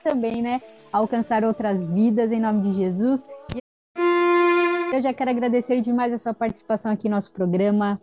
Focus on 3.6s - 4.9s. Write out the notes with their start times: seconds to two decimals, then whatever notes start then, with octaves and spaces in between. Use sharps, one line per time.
3.98 F4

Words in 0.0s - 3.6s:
também, né? Alcançar outras vidas em nome de Jesus. E